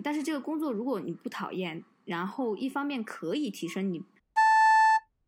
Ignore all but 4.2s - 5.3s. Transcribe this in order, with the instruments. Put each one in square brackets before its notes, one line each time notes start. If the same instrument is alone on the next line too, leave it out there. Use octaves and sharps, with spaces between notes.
[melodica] A5